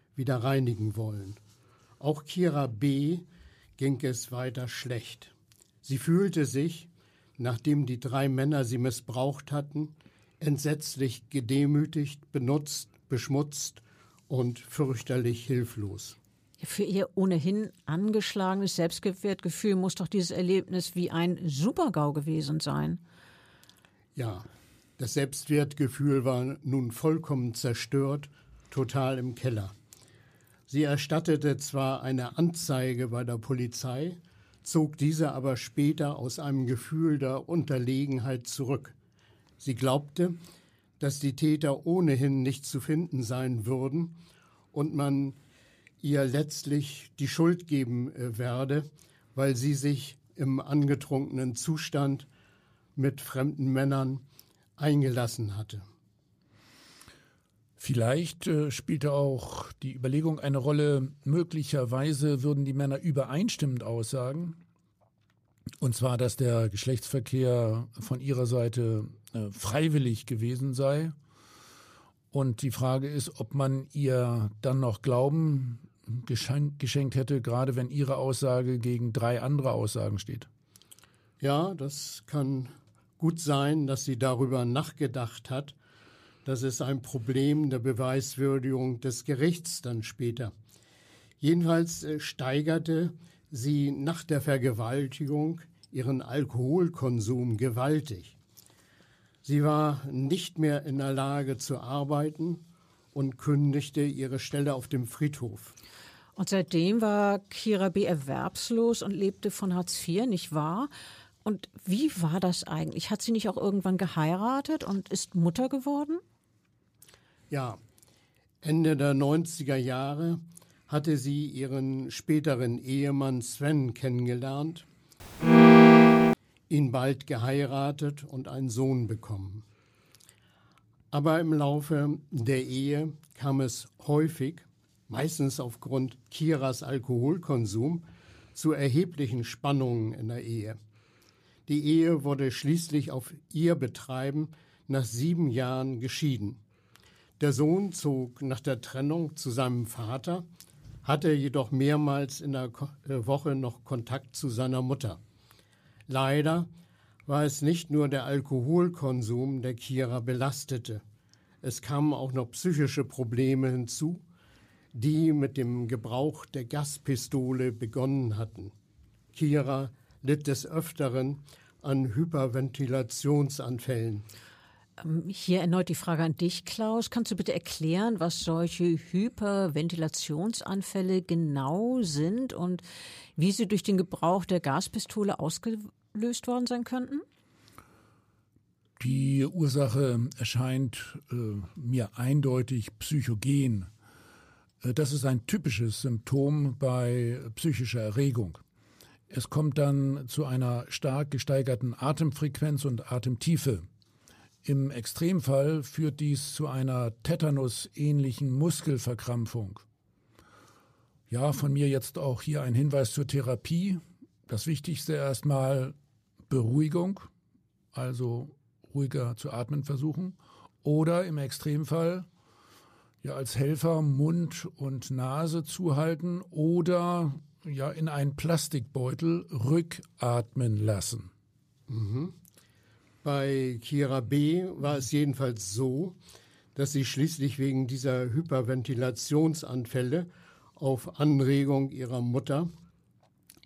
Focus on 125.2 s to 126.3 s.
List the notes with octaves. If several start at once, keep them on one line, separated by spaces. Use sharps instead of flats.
E3 A#3 G4